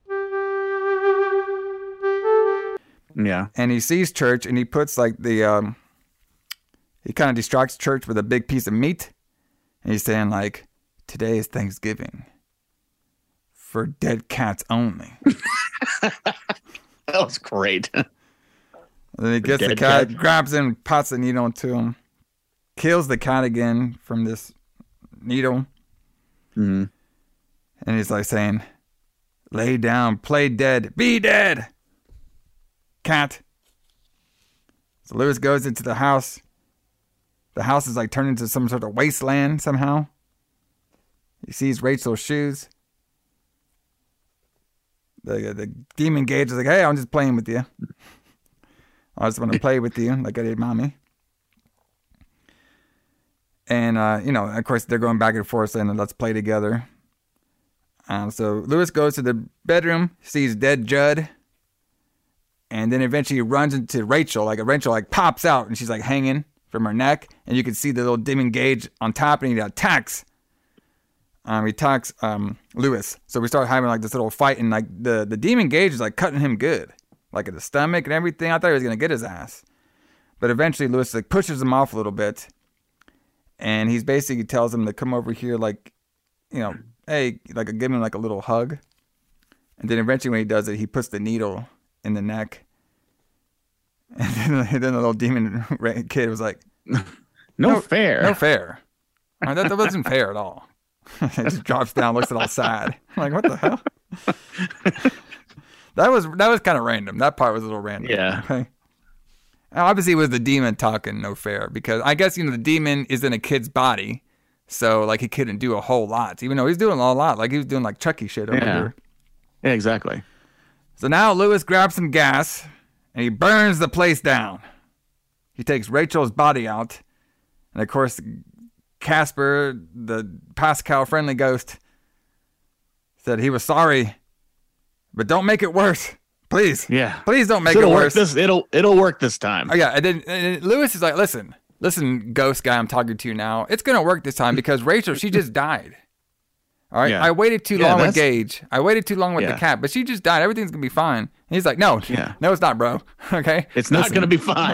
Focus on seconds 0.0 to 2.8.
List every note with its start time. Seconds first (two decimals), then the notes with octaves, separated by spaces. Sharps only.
0.08 G4
0.30 G4
2.03 G4
2.24 A4
2.45 G4